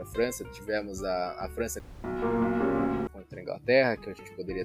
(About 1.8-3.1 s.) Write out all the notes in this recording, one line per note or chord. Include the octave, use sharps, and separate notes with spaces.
B1
A#2 A#3
B1
A#2 G3 C#4
D2